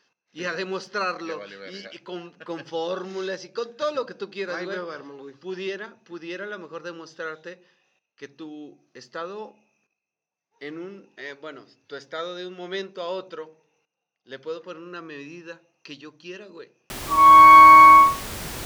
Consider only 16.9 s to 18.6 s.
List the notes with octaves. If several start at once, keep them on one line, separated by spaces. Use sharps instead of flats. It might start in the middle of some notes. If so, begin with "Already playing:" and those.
D#4 C#6